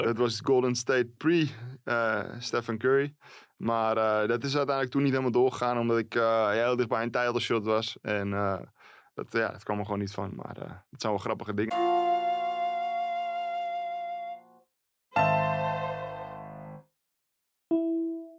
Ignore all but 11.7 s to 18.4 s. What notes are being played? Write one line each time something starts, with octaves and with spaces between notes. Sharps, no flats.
A#2 F3 F#4 F5
G#1 C5 E5 F5 A5
E4